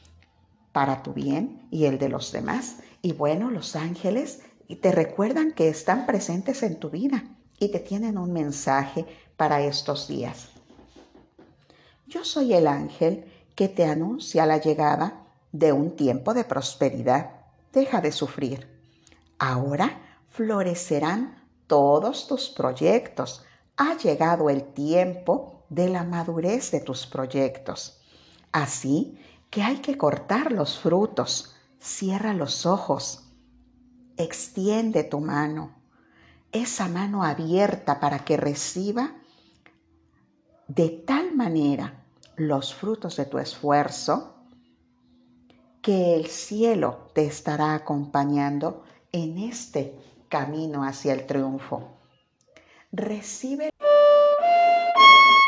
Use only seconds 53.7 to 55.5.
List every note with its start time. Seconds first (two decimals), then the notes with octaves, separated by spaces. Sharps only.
53.82 D5
54.41 F5
54.98 C#6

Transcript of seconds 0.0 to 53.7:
para tu bien y el de los demás. Y bueno, los ángeles te recuerdan que están presentes en tu vida y te tienen un mensaje para estos días. Yo soy el ángel que te anuncia la llegada de un tiempo de prosperidad. Deja de sufrir. Ahora florecerán todos tus proyectos. Ha llegado el tiempo de la madurez de tus proyectos. Así que hay que cortar los frutos. Cierra los ojos. Extiende tu mano. Esa mano abierta para que reciba de tal manera los frutos de tu esfuerzo que el cielo te estará acompañando en este camino hacia el triunfo. recibe